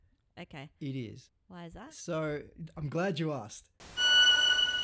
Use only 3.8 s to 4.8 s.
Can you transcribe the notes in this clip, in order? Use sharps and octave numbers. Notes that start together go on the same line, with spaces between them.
F#6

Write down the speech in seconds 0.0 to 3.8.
Okay, It is. why is that? So I'm glad you asked.